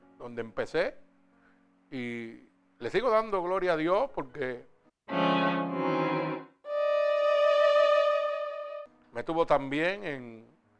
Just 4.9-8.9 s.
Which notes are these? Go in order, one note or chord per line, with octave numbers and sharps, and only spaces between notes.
D3 F3 G#3 A3 C#4
D#3 E3 F#3 C4 C#4
D5 D#5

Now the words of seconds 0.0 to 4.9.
donde empecé. Y le sigo dando gloria a Dios porque